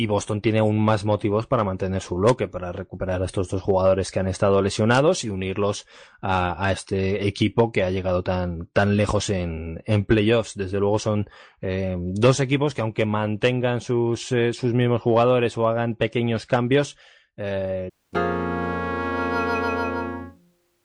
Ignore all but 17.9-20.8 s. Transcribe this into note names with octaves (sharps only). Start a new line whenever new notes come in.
F2 F3 A#3 C#4 G#4 F5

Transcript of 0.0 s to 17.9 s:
Boston tiene aún más motivos para mantener su bloque, para recuperar a estos dos jugadores que han estado lesionados y unirlos a, este equipo que ha llegado tan, tan lejos en, en playoffs. Desde luego son eh, dos equipos que aunque mantengan sus, eh, sus mismos jugadores o hagan pequeños cambios, eh,